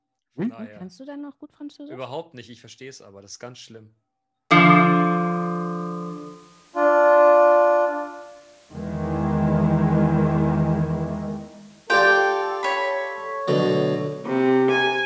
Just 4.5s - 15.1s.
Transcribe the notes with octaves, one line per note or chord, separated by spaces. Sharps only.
D3 F3
D4 F4
E2 D#3 E3 G#3
F4 G4 A4 D5 G5
C#5 B5
B2 D3 F#3 A3
C3
G#5